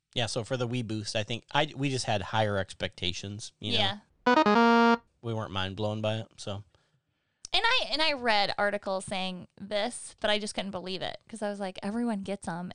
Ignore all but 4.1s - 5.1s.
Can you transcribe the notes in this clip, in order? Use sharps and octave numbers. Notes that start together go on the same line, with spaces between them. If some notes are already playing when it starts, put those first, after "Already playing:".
B3
D#4
G#3
A#3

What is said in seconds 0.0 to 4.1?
Yeah, so for the weBoost, I think I we just had higher expectations. You know? Yeah.